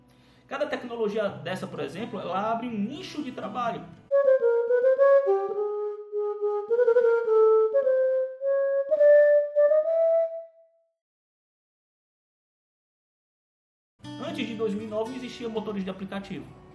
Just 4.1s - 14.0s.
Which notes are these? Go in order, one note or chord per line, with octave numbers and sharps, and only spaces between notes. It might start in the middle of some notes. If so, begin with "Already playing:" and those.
C#5
C5
A#4
B4
C5
C#5
G4
A4
G#4
G#4
G#4
A#4
B4
A#4
B4
A#4
A4
C#5
C5
C#5
D#5
D5
D5
D#5
E5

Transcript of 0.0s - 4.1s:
Cada tecnologia dessa, por exemplo, ela abre um nicho de trabalho.